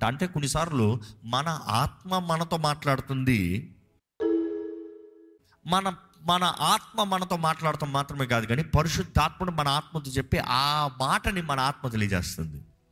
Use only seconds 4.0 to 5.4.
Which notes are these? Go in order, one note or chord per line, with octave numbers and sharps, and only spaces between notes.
E4 G#4 A4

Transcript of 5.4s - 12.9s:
మన మన ఆత్మ మనతో మాట్లాడటం మాత్రమే కాదు కానీ పరిశుద్ధాత్ముడు మన ఆత్మతో చెప్పి ఆ మాటని మన ఆత్మ తెలియజేస్తుంది.